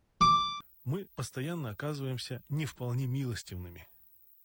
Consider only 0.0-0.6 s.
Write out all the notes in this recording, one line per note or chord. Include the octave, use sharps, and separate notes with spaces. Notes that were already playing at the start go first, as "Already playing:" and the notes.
D6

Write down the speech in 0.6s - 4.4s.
мы постоянно оказываемся не вполне милостивными.